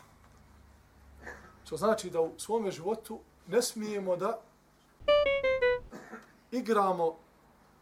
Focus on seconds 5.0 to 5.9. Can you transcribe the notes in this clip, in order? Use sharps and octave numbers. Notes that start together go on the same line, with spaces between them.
D5
C#5
C5
B4